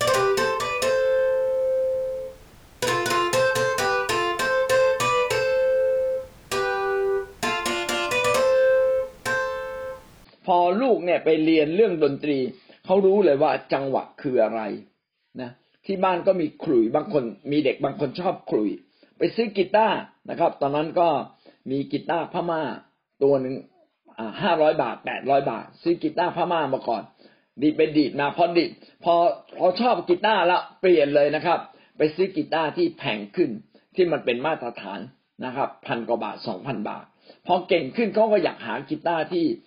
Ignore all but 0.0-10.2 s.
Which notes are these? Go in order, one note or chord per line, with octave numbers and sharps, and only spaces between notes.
D5
C5
G4 B4
A4 C5
B4 D5
A4 C5
B4
F4 A4
B4
F4 A4
A4 C5
A4 C5
G4 B4
F4 A4
A4 C5
A4 C5
B4 D5
A4 C5
G4 B4
F4 A4
D4 F4
D4 F4
B4 D5
D5
A4 C5
A4 C5